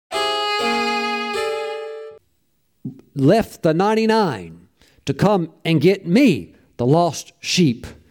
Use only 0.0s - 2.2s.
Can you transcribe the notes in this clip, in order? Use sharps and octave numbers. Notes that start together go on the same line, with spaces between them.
E4 G4 G#4 C5
A#3 C#4 A#4
G4 A4 D5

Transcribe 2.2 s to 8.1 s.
left the 99 to come and get me, the lost sheep.